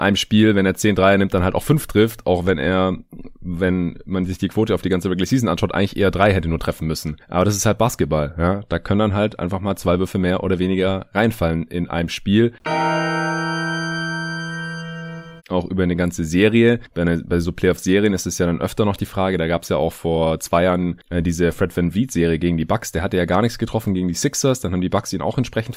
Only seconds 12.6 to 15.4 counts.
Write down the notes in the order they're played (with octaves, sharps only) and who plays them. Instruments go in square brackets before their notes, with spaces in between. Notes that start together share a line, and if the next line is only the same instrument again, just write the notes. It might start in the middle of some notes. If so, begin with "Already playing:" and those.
[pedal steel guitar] E3 A#4 [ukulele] D#5 E5 G5 [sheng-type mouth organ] G6